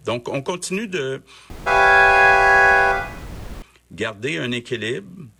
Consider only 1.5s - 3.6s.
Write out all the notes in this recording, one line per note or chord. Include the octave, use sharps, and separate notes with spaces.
G4 B4 C#5 E5 F5 G#5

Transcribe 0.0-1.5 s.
Donc, on continue de